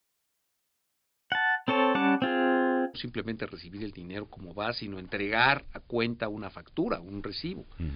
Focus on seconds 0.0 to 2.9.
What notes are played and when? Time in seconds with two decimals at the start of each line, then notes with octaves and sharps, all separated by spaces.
1.32 F#5 A5
1.68 C4 A4 C#5 A5
1.95 G3 C#4 F#5 A5 D6
2.22 C4 F4 G#4